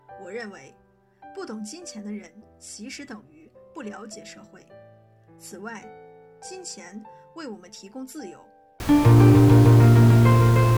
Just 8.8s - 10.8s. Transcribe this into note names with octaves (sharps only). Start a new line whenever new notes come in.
D4
A#2
G4
A#2
A#2
A#2
A#3
A#3
A#3
C5
A#3
C5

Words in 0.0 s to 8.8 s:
我认为，不懂金钱的人其实等于不了解社会。此外，金钱为我们提供自由，